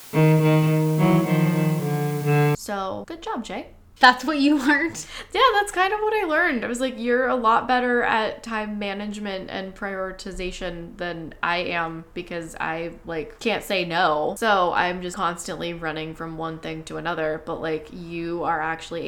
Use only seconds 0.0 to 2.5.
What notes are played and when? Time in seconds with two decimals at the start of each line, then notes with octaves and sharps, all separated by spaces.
0.14 D#3
0.42 D#3
0.98 E3 F#3
1.26 D#3 F3
1.54 D#3
1.82 D3
2.24 D3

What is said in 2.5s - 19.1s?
So good job, Jay. That's what you learned. Yeah, that's kind of what I learned. I was like, you're a lot better at time management and prioritization than I am because I like can't say no. So I'm just constantly running from one thing to another, but like you are actually